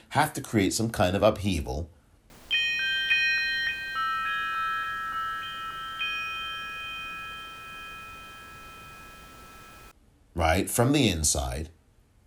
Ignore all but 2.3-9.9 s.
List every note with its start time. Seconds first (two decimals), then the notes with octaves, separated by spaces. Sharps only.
2.51 A#6 D#7 G7
2.79 G6
3.09 A#6 D#7 G7
3.38 G6
3.67 A#6 D#7 G7
3.95 E6
4.25 G#6 D#7 G7
4.55 E6
4.83 G#6 D#7 G7
5.12 E6
5.41 G#6 D#7 G7
5.71 E6
5.99 G#6 D#7 G7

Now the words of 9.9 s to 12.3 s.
right, from the inside